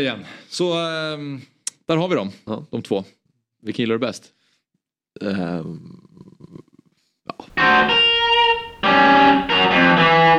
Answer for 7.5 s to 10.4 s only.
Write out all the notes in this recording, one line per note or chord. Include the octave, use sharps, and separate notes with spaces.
F#4 C5
A#4
G3 C#4
F#3 A#4
F2
E3